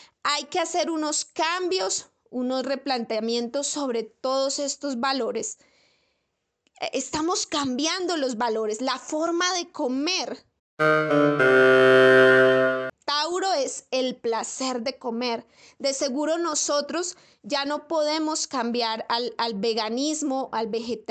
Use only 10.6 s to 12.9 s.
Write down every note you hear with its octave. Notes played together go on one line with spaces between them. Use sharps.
D#3
D3
C3